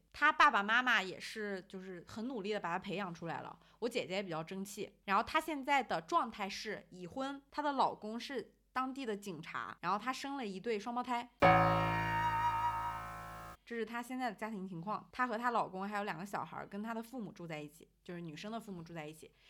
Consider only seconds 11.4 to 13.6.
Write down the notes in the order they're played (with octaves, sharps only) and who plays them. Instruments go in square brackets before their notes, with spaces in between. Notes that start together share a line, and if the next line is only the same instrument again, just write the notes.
[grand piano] A1 [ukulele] C#5 F#5 [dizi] A#5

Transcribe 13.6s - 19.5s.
这是她现在的家庭情况，她和她老公还有两个小孩，跟她的父母住在一起，就是女生的父母住在一起。